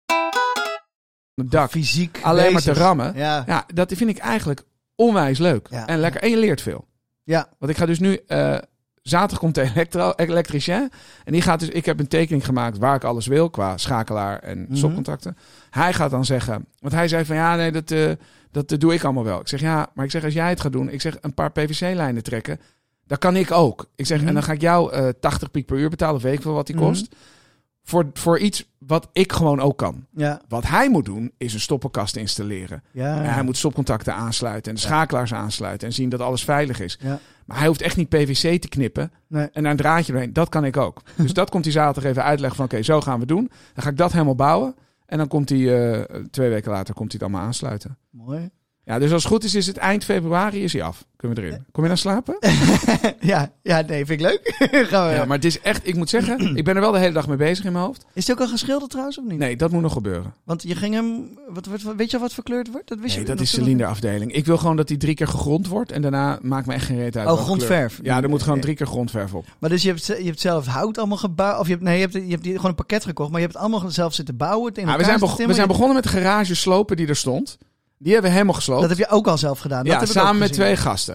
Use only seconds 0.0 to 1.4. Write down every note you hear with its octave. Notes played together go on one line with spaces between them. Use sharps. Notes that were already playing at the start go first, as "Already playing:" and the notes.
E4 G5
G#4 B4
G#4 F5
E5